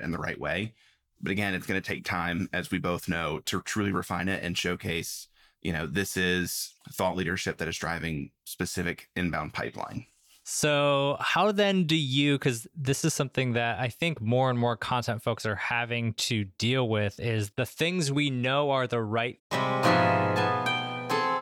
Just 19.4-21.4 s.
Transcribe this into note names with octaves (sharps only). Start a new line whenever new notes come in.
C3 G3 G#3
G#2 B2 F3 G#4 E5 A5
B3 G#5 A5
G5
C4 G#4 A4